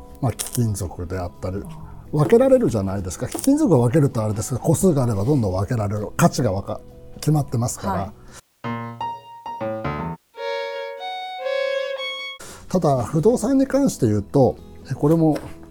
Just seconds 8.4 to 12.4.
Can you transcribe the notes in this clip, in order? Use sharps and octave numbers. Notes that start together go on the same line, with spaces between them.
A#2
A#5
A#5
A2
D2
E2
A#4 C#5
F#5
C5 C#5
C#6